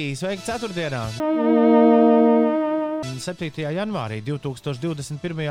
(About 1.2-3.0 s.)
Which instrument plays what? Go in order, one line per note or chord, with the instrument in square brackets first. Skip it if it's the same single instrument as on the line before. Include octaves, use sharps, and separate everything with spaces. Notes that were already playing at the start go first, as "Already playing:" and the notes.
Already playing: [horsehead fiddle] D#4
[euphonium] A#3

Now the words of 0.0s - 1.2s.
Sveiki 4.